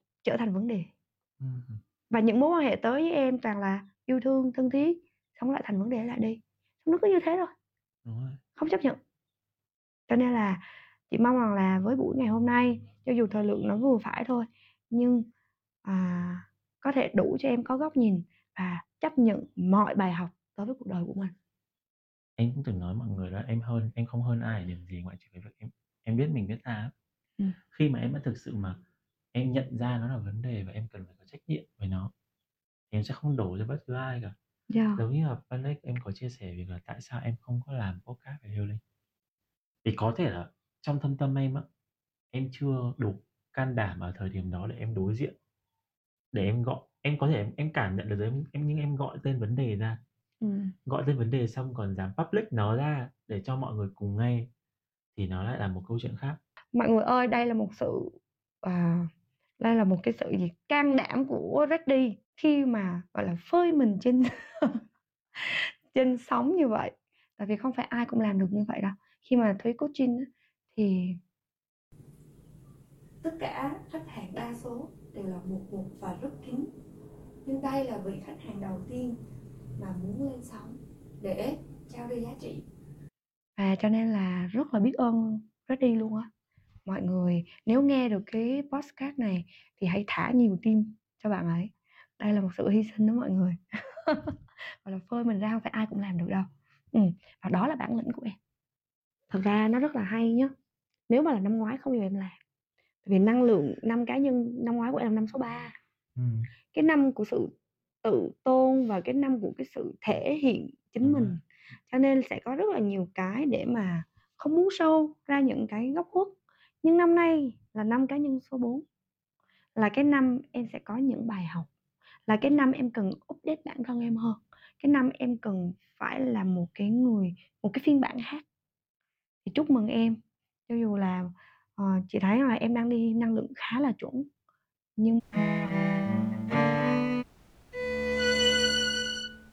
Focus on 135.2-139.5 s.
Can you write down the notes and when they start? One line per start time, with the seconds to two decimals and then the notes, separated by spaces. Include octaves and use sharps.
135.34 E3 G#3
135.68 E3 G3
136.08 A2
136.49 D3 A#3
136.82 B3
137.75 D2 B4
138.20 F#6